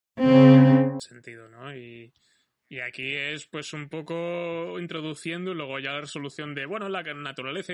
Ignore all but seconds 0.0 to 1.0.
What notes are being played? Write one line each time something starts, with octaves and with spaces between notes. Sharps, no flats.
C#3 C4